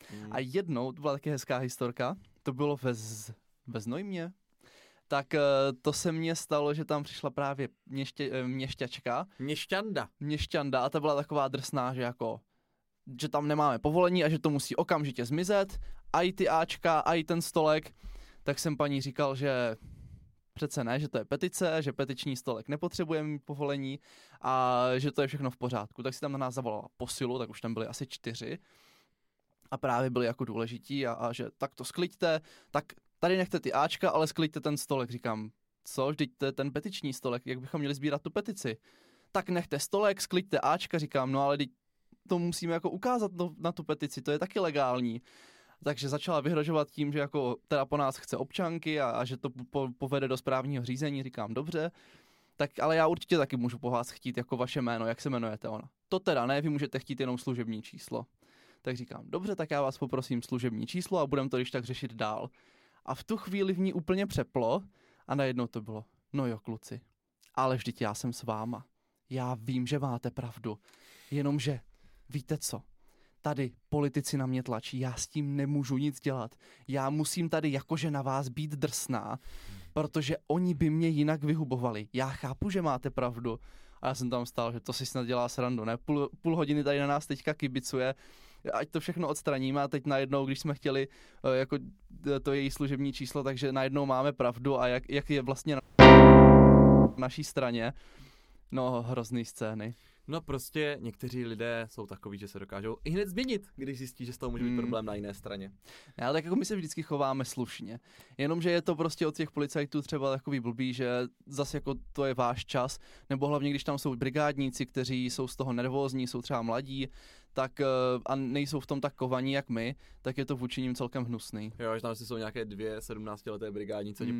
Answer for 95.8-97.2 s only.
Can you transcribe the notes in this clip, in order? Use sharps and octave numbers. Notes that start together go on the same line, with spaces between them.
C#2 C4 E4 G4 G5 A#5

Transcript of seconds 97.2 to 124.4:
naší straně. No, hrozný scény. No prostě někteří lidé jsou takový, že se dokážou i hned změnit, když zjistí, že z toho může být Hmm. problém na jiné straně. Ne, ale tak jako my se vždycky chováme slušně. Jenomže je to prostě od těch policajtů třeba takový blbý, že zase jako to je váš čas, nebo hlavně když tam jsou brigádníci, kteří jsou z toho nervózní, jsou třeba mladí, tak eh, a nejsou v tom tak kovaní jak my, tak je to vůči ním celkem hnusný. Jo, že tam si jsou nějaké dvě 17-leté brigádnice, mm.